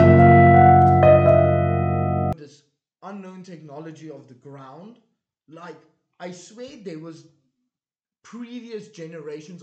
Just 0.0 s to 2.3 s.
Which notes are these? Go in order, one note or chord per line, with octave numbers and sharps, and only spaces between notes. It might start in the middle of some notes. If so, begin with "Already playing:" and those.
Already playing: F#2 C#3 F3 A#3 E5
F5
F#5
D#5
E5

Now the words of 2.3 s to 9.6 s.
this unknown technology of the ground like i swear there was previous generations